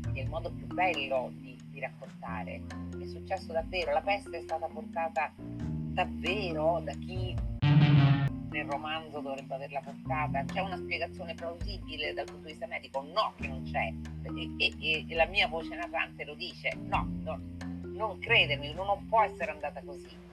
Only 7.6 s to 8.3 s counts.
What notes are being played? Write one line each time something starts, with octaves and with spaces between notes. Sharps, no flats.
D3
D3
C#3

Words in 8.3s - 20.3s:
nel romanzo dovrebbe averla portata? C'è una spiegazione plausibile dal punto di vista medico? No, che non c'è. E, e, e la mia voce narrante lo dice. No, no non credermi, non, può essere andata così.